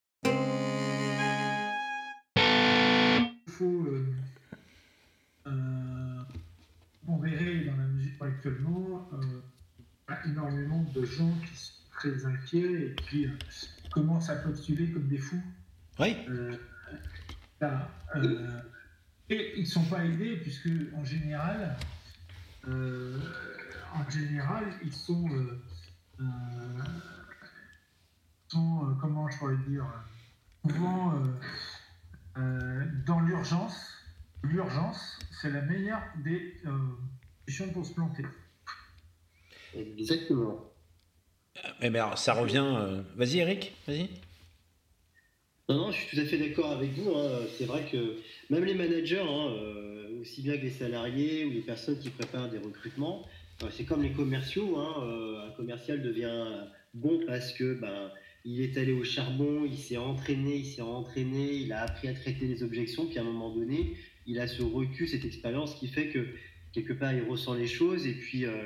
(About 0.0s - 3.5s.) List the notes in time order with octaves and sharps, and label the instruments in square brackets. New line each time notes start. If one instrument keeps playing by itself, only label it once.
[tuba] C#3 [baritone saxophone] G#3 [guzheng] C4
[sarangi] G#5
[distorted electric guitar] B3 A4